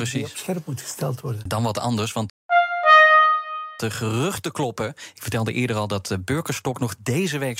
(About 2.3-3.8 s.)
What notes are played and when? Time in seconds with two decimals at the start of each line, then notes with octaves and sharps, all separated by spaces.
2.51 F5
2.85 D#5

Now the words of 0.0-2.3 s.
die, op scherp moet gesteld worden. Dan wat anders, want